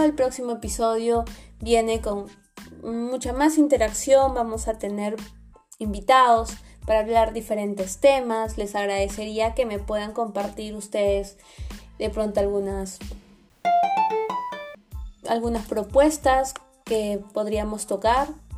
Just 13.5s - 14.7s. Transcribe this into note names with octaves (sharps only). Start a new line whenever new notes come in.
F5
G5
A5
A4
B5
D5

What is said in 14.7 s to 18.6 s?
algunas propuestas que podríamos tocar.